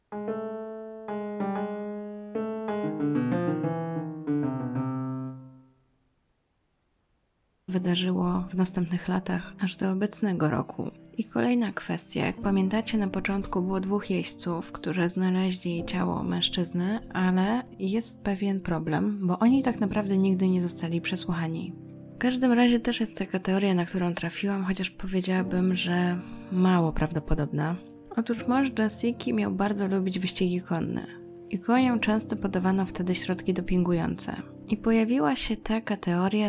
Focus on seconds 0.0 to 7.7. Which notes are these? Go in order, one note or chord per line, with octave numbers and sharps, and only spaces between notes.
G#3
A3
G#3
G3
G#3
A3
G#3
D#3
D3
B2
F3
D#3
E3
D#3
D3
C3
B2
C3